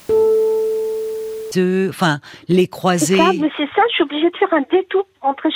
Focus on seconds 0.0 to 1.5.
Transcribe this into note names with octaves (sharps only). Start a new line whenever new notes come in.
A4